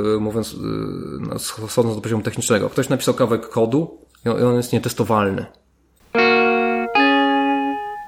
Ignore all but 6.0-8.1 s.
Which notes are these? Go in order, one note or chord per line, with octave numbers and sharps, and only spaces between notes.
A#3 F#4 A#4 F5
C#4 G#4 G#5 A6